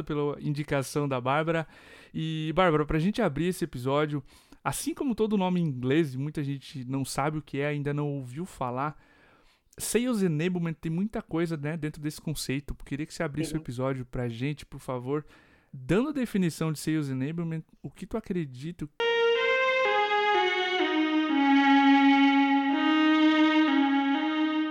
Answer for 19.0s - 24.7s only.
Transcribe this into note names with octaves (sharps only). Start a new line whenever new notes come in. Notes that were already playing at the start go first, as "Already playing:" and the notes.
Already playing: A#4
C5
G#4
F#4
D#4
C#4
D#4
C#4
D#4